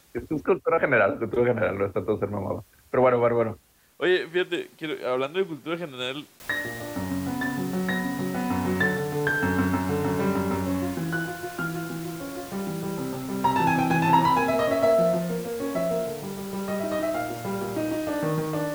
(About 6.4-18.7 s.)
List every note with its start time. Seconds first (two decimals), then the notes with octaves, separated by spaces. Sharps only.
6.49 D4 A#6
6.65 A#2
6.80 D4
6.96 F#2
7.10 C#3
7.27 B3
7.41 C#3 A6
7.57 F#3
7.73 F#3
7.88 B3 A#6
8.04 C#3
8.19 F#3
8.34 B3
8.50 F#2
8.65 F#3
8.80 D3 A6
8.96 D3
9.12 D3
9.27 D3 G6
9.42 F#2
9.58 F#2
9.73 F#2
9.89 D3
10.04 F#2
10.19 G3
10.35 F#2
10.51 F#2
10.66 C#4
10.82 F4
10.97 E3
11.12 F4 F#6
11.28 F4
11.43 F4
11.58 E3 F6
11.74 F4
11.90 E3
12.05 F4
12.20 C#4
12.36 F4
12.52 G3
12.67 E3
12.83 G3
12.98 C3
13.13 C3
13.29 G3
13.44 C3 A#5
13.56 A5
13.60 E3
13.67 G#5
13.75 C3 G5
13.90 E3 G#5
14.02 A5
14.06 C3
14.13 A#5
14.21 C3 B5
14.36 A#3 G#5
14.48 E5
14.52 A#3
14.59 D#5
14.67 C#4 E5
14.83 A#3 E5
14.98 F3
15.14 F3
15.29 A#3
15.45 A#3
15.60 C#4
15.75 F3 E5
15.90 A#3
16.06 D3
16.22 G3
16.37 G3
16.53 G3
16.68 G3 D#5
16.80 E5
16.83 D#4
16.92 D#5
16.99 D#4 E5
17.14 A#2 F5
17.30 A#2
17.45 G3
17.61 A#2
17.76 D#4
17.91 D#4
18.07 D4
18.22 D#3
18.38 D#3
18.53 D4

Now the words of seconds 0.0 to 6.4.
es, cultura general, cultura general, no está todo ser mamado. Pero bueno, bueno, bueno. Oye, fíjate, quiero, hablando de cultura general,